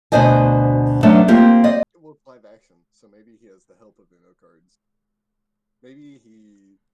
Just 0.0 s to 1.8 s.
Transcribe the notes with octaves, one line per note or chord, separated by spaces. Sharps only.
D2 B2 D4 C5 D#5 G#5
F#3 A3 B3 C#4 D4
A#3 C4 F4 G4
D5 D#5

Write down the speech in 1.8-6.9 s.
Well, it's live action, so maybe he has the help of Uno cards. Maybe he.